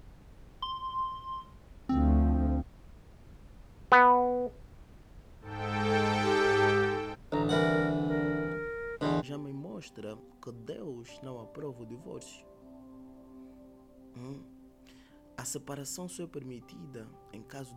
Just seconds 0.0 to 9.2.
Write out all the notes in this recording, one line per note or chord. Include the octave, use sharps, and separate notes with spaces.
C6
D2 F3 C4
B3
G#2 A4 G5
G4
A1 D3 A#5
C2 E3 A#4 F#5
A#4
E2 B2 D3 C6